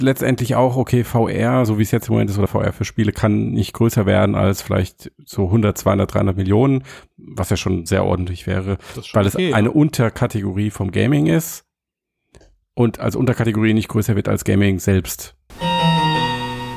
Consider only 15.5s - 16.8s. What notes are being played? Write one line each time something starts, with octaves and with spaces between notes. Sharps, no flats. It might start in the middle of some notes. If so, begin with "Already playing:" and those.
F3 A#5
E3
D#3
B2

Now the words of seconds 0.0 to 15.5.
letztendlich auch, okay, VR, so wie es jetzt im Moment ist, oder VR für Spiele, kann nicht größer werden als vielleicht so 100, 200, 300 Millionen, was ja schon sehr ordentlich wäre, weil es okay, ja. eine Unterkategorie vom Gaming ist und als Unterkategorie nicht größer wird als Gaming selbst.